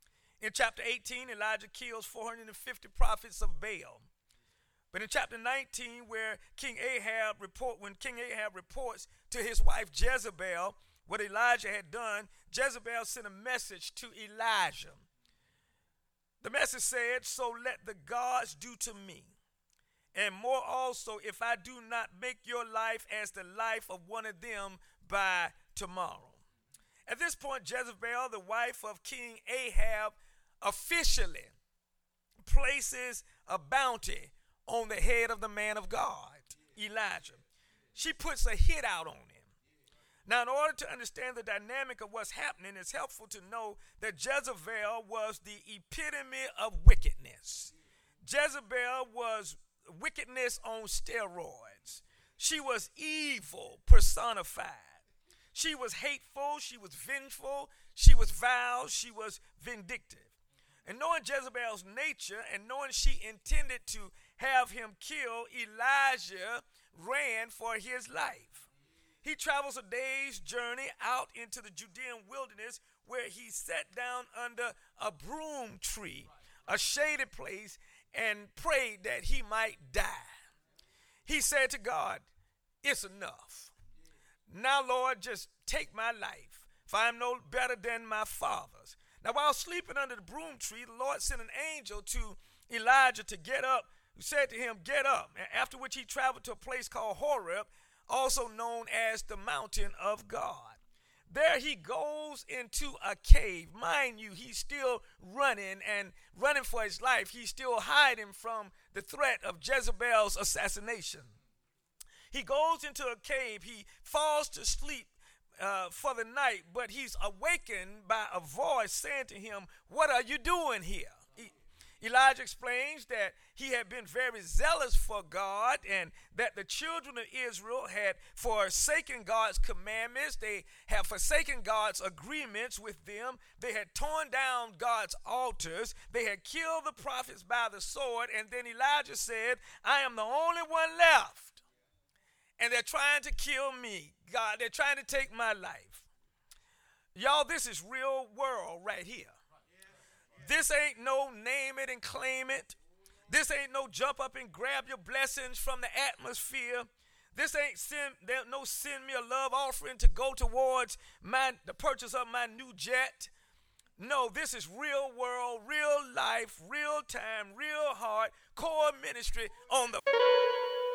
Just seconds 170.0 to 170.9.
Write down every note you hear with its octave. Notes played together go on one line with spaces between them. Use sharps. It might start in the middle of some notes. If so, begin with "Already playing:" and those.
C#5
A#4
B4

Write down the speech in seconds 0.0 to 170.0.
In chapter 18, Elijah kills 450 prophets of Baal. But in chapter 19, where King Ahab report, when King Ahab reports to his wife Jezebel what Elijah had done, Jezebel sent a message to Elijah. The message said, So let the gods do to me, and more also, if I do not make your life as the life of one of them by tomorrow. At this point, Jezebel, the wife of King Ahab, officially places a bounty on the head of the man of God, Elijah. She puts a hit out on him. Now, in order to understand the dynamic of what's happening, it's helpful to know that Jezebel was the epitome of wickedness. Jezebel was wickedness on steroids. She was evil personified. She was hateful, she was vengeful, she was vile, she was vindictive. And knowing Jezebel's nature and knowing she intended to have him killed, Elijah ran for his life. He travels a day's journey out into the Judean wilderness where he sat down under a broom tree, a shaded place, and prayed that he might die. He said to God, It's enough. Now, Lord, just take my life, for I am no better than my fathers. Now, while sleeping under the broom tree, the Lord sent an angel to Elijah to get up, who said to him, Get up. After which he traveled to a place called Horeb also known as the mountain of God. There he goes into a cave. Mind you, he's still running and running for his life. He's still hiding from the threat of Jezebel's assassination. He goes into a cave. He falls to sleep uh, for the night, but he's awakened by a voice saying to him, What are you doing here? Elijah explains that he had been very zealous for God and that the children of Israel had forsaken God's commandments. They had forsaken God's agreements with them. They had torn down God's altars. They had killed the prophets by the sword. And then Elijah said, I am the only one left. And they're trying to kill me. God, they're trying to take my life. Y'all, this is real world right here. This ain't no name it and claim it. This ain't no jump up and grab your blessings from the atmosphere. This ain't send no send me a love offering to go towards my the purchase of my new jet. No, this is real world, real life, real time, real heart, core ministry on the